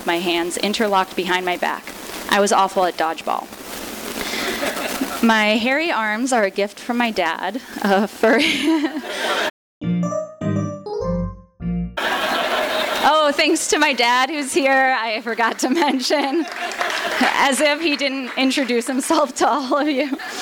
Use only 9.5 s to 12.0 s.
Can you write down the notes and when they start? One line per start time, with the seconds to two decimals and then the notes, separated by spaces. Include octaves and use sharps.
9.81 A#2 F3 A#3 D4
10.03 D5
10.11 D#5
10.41 G#2 D#3 G3 A#3 D4 D#5
10.56 D5
10.86 G#4
10.93 A#4
11.00 G#1 G2 F3 C5
11.60 A#1 A#2 F3 A#3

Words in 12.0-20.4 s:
oh, thanks to my dad who's here. I forgot to mention, as if he didn't introduce himself to all of you.